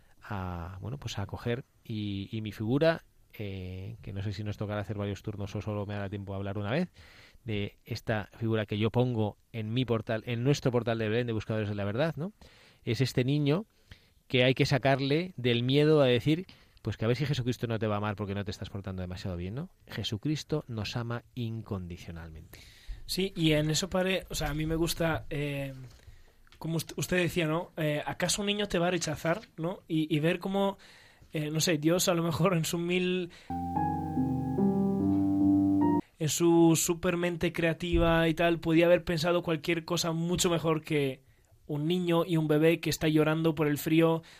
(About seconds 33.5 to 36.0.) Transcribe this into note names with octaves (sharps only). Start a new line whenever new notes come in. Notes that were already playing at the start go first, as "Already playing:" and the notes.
Already playing: F2 G5
D#3 G#5
C3
G3
G2
G2
F3 A#5